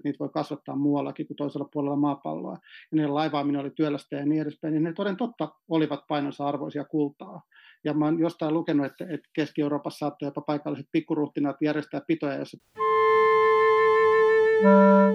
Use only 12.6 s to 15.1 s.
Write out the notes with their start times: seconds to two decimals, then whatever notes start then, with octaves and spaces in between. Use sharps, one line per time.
12.80 A4 C6
14.62 G3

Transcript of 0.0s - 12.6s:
niitä voi kasvattaa muuallakin kuin toisella puolella maapalloa, ja niiden laivaaminen oli työlästä ja niin edespäin, niin ne toden totta olivat painonsa arvoisia kultaa. Ja mä oon jostain lukenut, että, että Keski-Euroopassa saattoi jopa paikalliset pikkuruhtinaat järjestää pitoja, jossa